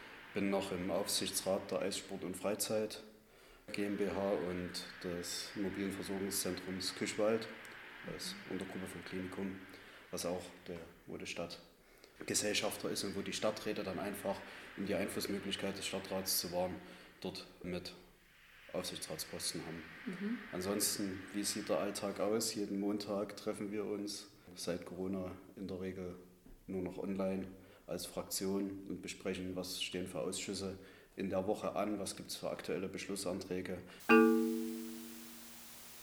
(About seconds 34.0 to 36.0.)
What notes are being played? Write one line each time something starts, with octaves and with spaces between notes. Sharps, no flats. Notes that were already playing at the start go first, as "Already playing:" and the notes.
A#3 E4 A4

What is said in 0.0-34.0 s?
Bin noch im Aufsichtsrat der Eissport und Freizeit GmbH und des mobilen Versorgungszentrums Küchwald als Untergruppe vom Klinikum was auch der, wo die Stadt Gesellschafter ist und wo die Stadträte dann einfach, um die Einflussmöglichkeit des Stadtrats zu wahren, dort mit Aufsichtsratsposten haben. Mhm. Ansonsten, wie sieht der Alltag aus? Jeden Montag treffen wir uns seit Corona in der Regel nur noch online als Fraktion und besprechen, was stehen für Ausschüsse in der Woche an, was gibt es für aktuelle Beschlussanträge